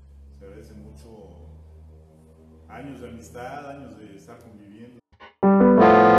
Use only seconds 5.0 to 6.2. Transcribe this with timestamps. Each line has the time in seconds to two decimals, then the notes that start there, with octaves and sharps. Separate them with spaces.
5.43 G3
5.60 B3
5.77 A2 F3 A3 B3 F4